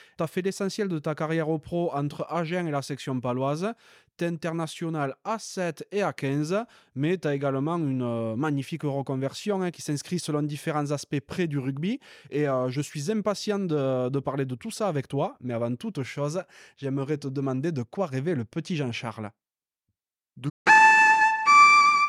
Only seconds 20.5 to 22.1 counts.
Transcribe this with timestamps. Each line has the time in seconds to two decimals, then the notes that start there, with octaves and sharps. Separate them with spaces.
20.67 A5
21.47 D6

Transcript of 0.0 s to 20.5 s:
Tu as fait l'essentiel de ta carrière au pro entre Agen et la section paloise. Tu es international à 7 et à 15, mais tu as également une euh, magnifique reconversion hein, qui s'inscrit selon différents aspects près du rugby. Et euh, je suis impatient de, de parler de tout ça avec toi, mais avant toute chose, j'aimerais te demander de quoi rêver le petit Jean-Charles. De